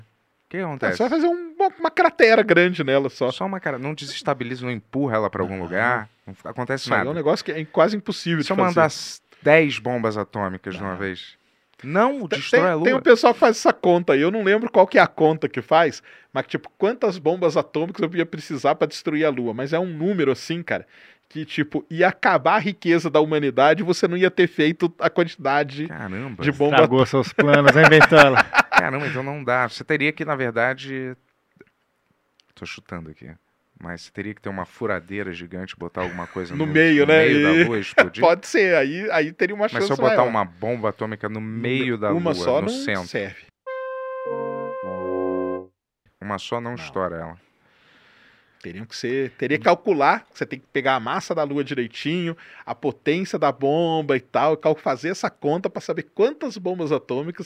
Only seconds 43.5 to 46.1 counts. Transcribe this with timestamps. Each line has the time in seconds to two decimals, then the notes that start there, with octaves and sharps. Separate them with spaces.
43.66 C5
44.25 C#3 A#3 A#4
44.83 F#2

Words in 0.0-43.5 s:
O que É acontece? só fazer um- uma, uma cratera grande nela só. Só uma cara, não desestabiliza, não empurra ela pra algum Não. lugar, não acontece Isso aí é um nada. negócio que é quase impossível Se eu fazer. mandar s- 10 bombas atômicas de uma Não. vez, não Tem- destrói a tem, Lua. tem um pessoal que faz essa conta aí, eu não lembro qual que é a conta que faz, mas tipo, quantas bombas atômicas eu ia precisar pra destruir a Lua, mas é um número assim, cara, que tipo, ia acabar a riqueza da humanidade você não ia ter feito a quantidade Caramba. de bomba Estragou seus planos, hein, Bentola? Caramba, então não dá. Você teria que, na verdade. Tô chutando aqui. Mas você teria que ter uma furadeira gigante, botar alguma coisa No no, meio, no né? meio E- da lua e explodir. Pode ser, aí, aí teria uma Mas chance se eu botar maior. uma bomba atômica no meio da uma lua, só no não centro, serve.